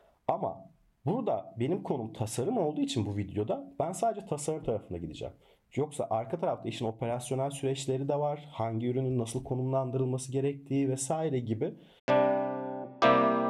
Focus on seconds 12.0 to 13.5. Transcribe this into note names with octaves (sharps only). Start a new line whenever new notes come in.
C3 G3 D4
C3 G3 A#3 E4 G4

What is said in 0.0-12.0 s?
Ama burada benim konum tasarım olduğu için bu videoda ben sadece tasarım tarafına gideceğim. Yoksa arka tarafta işin operasyonel süreçleri de var. Hangi ürünün nasıl konumlandırılması gerektiği vesaire gibi